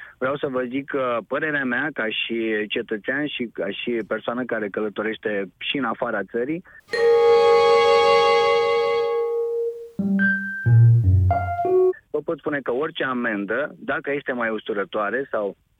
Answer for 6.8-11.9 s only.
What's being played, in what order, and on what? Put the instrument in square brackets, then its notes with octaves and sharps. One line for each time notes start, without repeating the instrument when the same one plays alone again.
[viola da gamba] G#4 C#5 [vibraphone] A#4
[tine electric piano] G3
G6
A#2
F#2
F5
F#4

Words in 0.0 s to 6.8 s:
vreau să vă zic că părerea mea ca și cetățean și ca și persoană care călătorește și în afara țării,